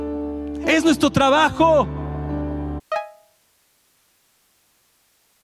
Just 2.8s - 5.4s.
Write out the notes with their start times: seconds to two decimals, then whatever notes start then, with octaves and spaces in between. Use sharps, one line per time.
2.92 D#5 E5 G#5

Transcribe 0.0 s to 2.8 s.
Es nuestro trabajo.